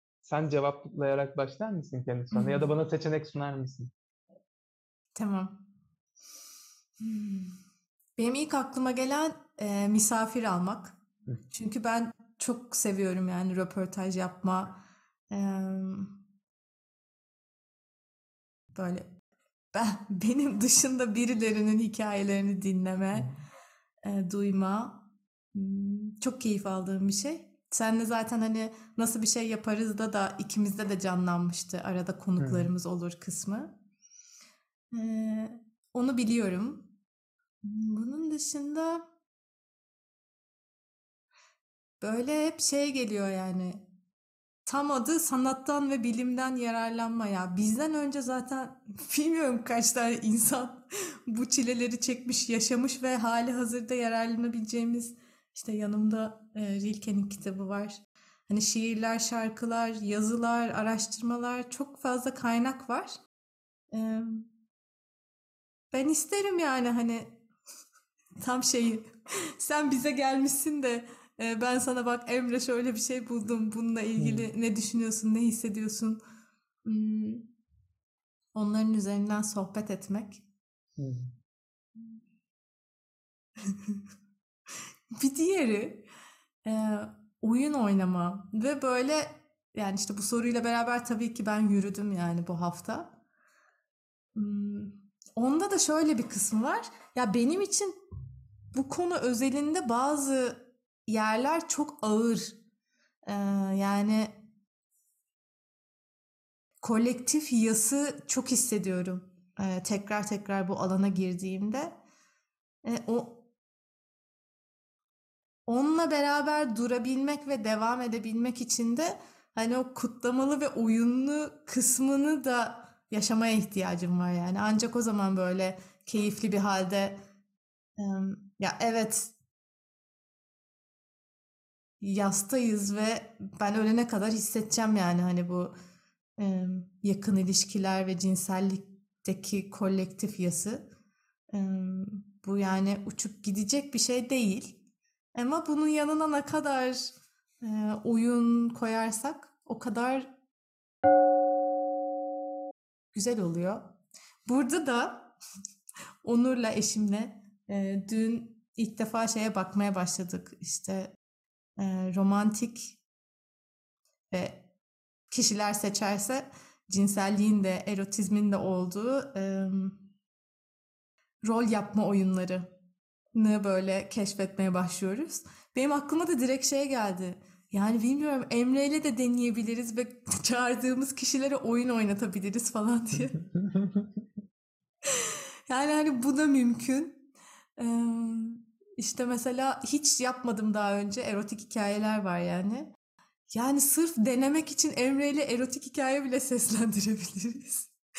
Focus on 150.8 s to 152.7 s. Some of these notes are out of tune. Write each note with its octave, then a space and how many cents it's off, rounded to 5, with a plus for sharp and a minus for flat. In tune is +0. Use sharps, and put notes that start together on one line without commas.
D4 +10 C#5 -25 F#5 +0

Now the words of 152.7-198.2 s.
güzel oluyor. Burada da Onur'la eşimle e, dün ilk defa şeye bakmaya başladık. İşte e, romantik ve kişiler seçerse cinselliğin de erotizmin de olduğu e, rol yapma oyunları böyle keşfetmeye başlıyoruz. Benim aklıma da direkt şey geldi. Yani bilmiyorum Emre ile de deneyebiliriz ve çağırdığımız kişilere oyun oynatabiliriz falan diye. yani hani bu da mümkün. Ee, işte mesela hiç yapmadım daha önce erotik hikayeler var yani. Yani sırf denemek için Emre ile erotik hikaye bile seslendirebiliriz.